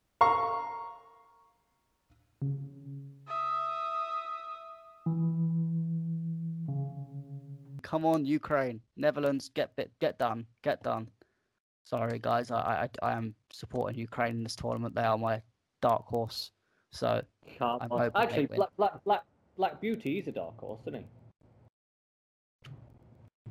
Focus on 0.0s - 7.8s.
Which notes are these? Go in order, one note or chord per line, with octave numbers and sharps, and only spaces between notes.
F5 A#5 C#6
C#3
E5 D#6
E3
C#3